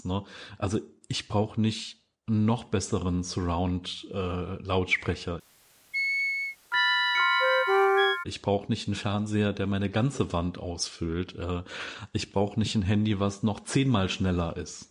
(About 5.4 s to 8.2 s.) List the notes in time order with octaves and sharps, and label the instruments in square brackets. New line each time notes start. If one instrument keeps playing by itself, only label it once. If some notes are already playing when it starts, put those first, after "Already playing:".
[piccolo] C#7
[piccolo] B5 [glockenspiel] F6 A6
[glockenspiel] C6 F6 C#7
[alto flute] C5
G4
[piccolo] G#6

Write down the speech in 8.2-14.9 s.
Äh, ich brauche nicht einen Fernseher, der meine ganze Wand ausfüllt. Äh, ich brauche nicht ein Handy, was noch zehnmal schneller ist.